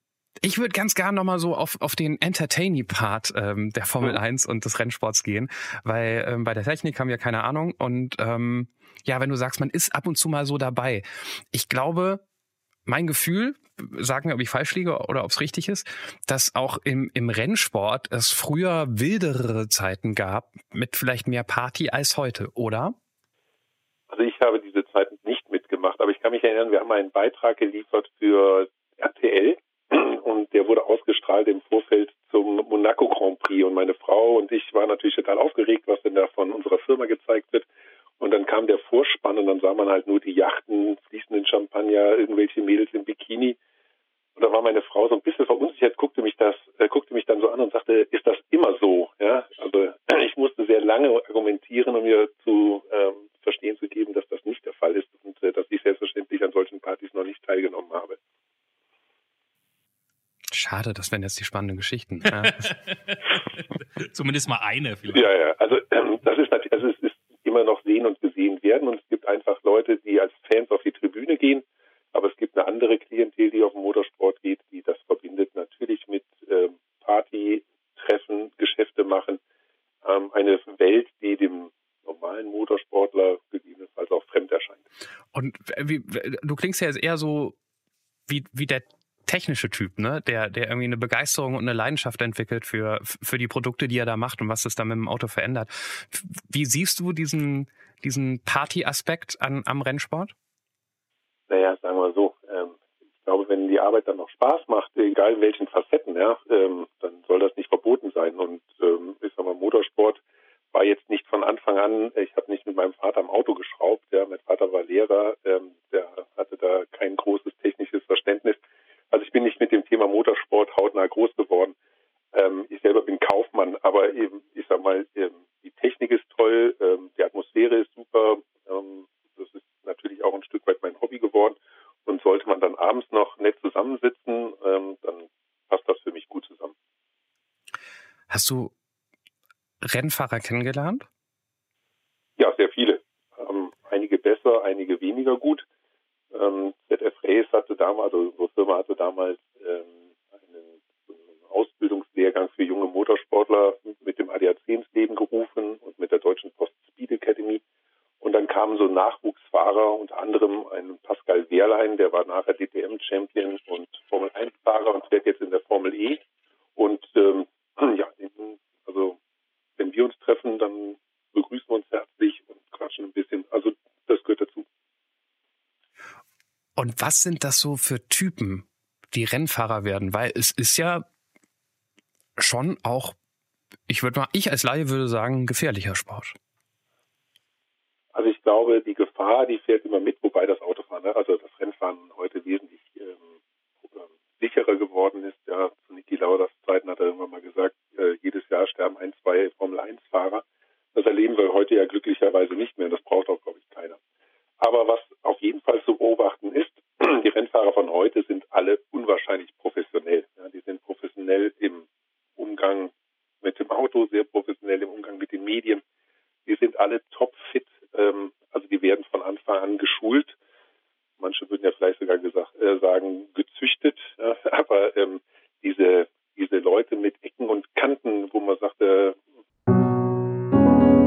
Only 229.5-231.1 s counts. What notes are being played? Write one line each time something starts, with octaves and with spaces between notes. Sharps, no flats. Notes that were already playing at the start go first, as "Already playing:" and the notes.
B2 F#3
E2 B2 G#3 C#4
B3
C#4